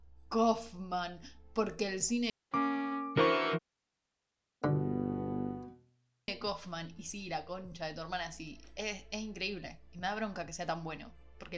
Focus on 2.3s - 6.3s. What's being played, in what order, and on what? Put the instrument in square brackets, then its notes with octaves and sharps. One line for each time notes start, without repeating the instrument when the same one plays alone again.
[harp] A#3 [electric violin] C#4 [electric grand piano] D6
[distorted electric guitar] E3 [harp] D4 E4 F#4 [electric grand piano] A#4 C5 C#6 [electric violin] C#7
[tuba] G1 [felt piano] B2 [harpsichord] D3 [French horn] B3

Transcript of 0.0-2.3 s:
Kaufman, porque el cine